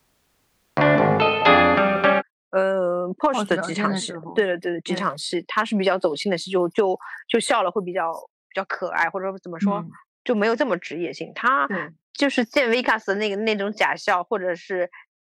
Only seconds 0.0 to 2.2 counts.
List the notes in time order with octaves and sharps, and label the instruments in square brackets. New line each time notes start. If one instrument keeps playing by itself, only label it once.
[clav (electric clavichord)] D2 D4
G#1
A4 D#5
F2 D4 G#4 G#5
G3
G3 C#4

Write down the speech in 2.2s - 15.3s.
呃，Porsche 的几场戏，对对对，几场戏，他是比较走心的戏，就就就笑了，会比较 比较可爱，或者怎么说，就没有这么职业性。他 就是见 Vikas 的那个那种假笑，或者是